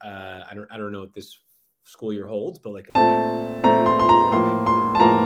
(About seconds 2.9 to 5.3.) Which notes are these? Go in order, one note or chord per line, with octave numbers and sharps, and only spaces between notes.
A#2 A3 C4 A5
A#2 A3 C4 A#5
C6
C6
A#5
A2 F3 A#3 C6
C6
A5
A2 F3 A#3 A#5